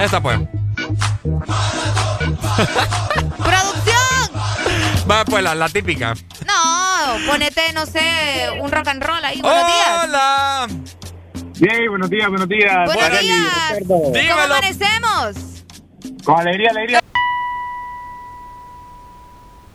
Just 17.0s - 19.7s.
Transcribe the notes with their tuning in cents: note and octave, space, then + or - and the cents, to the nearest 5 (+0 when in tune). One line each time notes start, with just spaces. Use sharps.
B5 -10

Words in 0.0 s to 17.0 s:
Esta pues. ¡Producción! Va pues la, la típica. Ponete, no sé, un rock and roll ahí. Buenos días. Hola. Bien, buenos días, buenos días. Buenos Arely, días. Ricardo. ¿Cómo amanecemos? Con alegría, alegría.